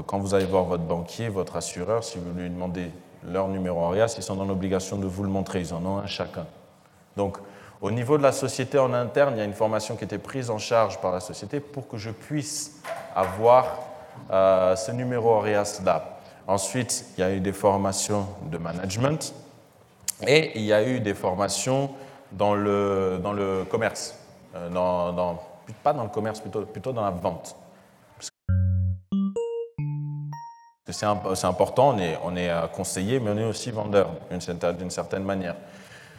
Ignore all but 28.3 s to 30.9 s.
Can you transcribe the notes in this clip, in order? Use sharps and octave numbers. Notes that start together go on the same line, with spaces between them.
F#2
G3
A#4
D3
A#5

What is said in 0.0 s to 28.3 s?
quand vous allez voir votre banquier, votre assureur, si vous lui demandez leur numéro ORIAS, ils sont dans l'obligation de vous le montrer. Ils en ont un chacun. Donc, au niveau de la société en interne, il y a une formation qui été prise en charge par la société pour que je puisse avoir euh, ce numéro ORIAS-là. Ensuite, il y a eu des formations de management et il y a eu des formations dans le, dans le commerce. Euh, pas dans le commerce, plutôt, plutôt dans la vente. Parce